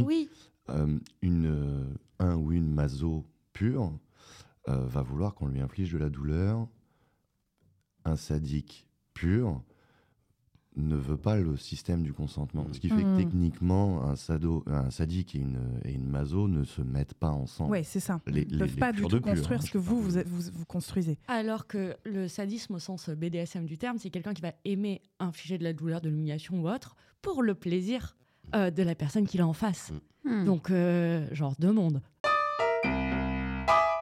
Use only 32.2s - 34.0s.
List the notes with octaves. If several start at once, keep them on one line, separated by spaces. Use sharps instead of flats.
D5 D#6
A#4 E5
C2 D7
C2
E5 G#5 B5 D6 D#6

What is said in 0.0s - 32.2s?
oui, Euh, une, euh, un ou une maso pure euh, va vouloir qu'on lui inflige de la douleur. Un sadique pur ne veut pas le système du consentement. Mm. Ce qui fait que techniquement, un, sado, un sadique et une, et une maso ne se mettent pas ensemble. Ouais, c'est ça. Les- Ils les- peuvent les pas du tout construire hein, ce que vous, vous, vous, vous construisez. Alors que le sadisme au sens BDSM du terme, c'est quelqu'un qui va aimer infliger de la douleur, de l'humiliation ou autre pour le plaisir euh, de la personne qu'il a en face. Hmm. Donc, euh, genre deux mondes.